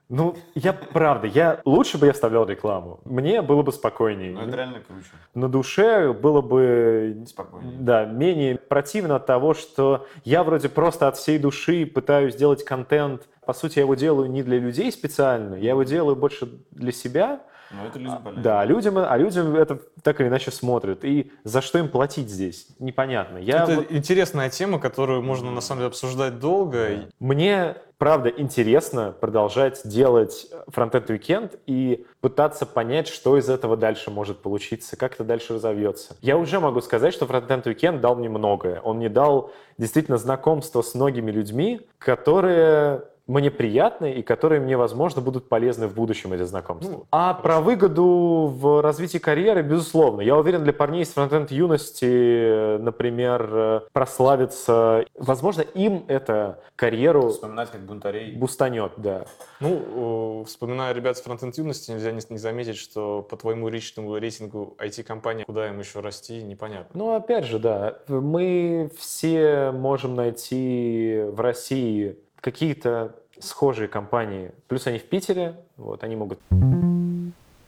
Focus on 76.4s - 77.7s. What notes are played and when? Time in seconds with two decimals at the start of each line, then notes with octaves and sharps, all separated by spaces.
76.52 F#2
76.62 C3
76.72 F3
76.82 F3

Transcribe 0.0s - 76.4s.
Ну, я правда, я лучше бы я вставлял рекламу. Мне было бы спокойнее. Но это реально круче. На душе было бы Спокойнее. да, менее противно от того, что я вроде просто от всей души пытаюсь делать контент. По сути, я его делаю не для людей специально, я его делаю больше для себя. Но это людям полезно. Да, а людям, а людям это так или иначе смотрят. И за что им платить здесь? Непонятно. Я Это вот- интересная тема, которую можно на самом деле обсуждать долго. И- Мне, правда, интересно продолжать делать фронтенд уикенд и пытаться понять, что из этого дальше может получиться, как это дальше разовьется. Я уже могу сказать, что фронтенд уикенд дал мне многое. Он мне дал действительно знакомство с многими людьми, которые мне приятны и которые мне, возможно, будут полезны в будущем, эти знакомства. Ну, а про выгоду в развитии карьеры, безусловно. Я уверен, для парней из фронтенд юности, например, э, прославиться, возможно, им это карьеру Вспоминать как бунтарей. бустанет, да. Ну, вспоминая ребят с фронтенд юности, нельзя не, не заметить, что по твоему личному рейтингу IT-компании, куда им еще расти, непонятно. Ну, опять же, да, мы все можем найти в России какие-то схожие компании. Плюс они в Питере, Вот, они могут